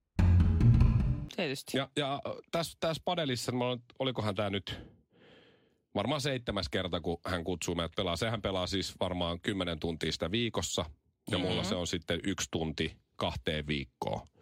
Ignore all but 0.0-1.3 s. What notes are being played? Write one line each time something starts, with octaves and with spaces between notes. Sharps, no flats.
F2
E2
A#2
D3
C3
D3